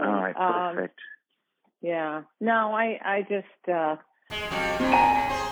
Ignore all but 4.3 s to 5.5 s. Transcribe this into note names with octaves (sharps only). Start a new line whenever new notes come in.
G#3
F2 G3 F#4
G2 C4 F4
G#5 A#5 D#7
A2
G#4 C5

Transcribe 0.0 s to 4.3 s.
All right, Um, perfect. Yeah. No, I I just uh